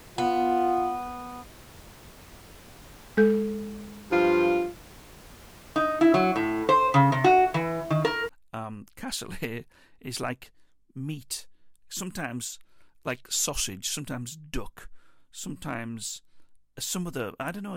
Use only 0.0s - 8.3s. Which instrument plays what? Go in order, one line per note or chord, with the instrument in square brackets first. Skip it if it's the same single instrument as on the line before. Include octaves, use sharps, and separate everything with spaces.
[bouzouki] B3 [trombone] F4
[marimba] G#3 A4 G6
[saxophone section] G2 F3 F4
[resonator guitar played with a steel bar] D#4
E4
F#3
A2
C5
C#3
C3
F#4
E3
D#3
A#4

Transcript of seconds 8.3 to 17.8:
Um, cassoulet is like meat, sometimes like sausage, sometimes duck, sometimes some of the I don't know.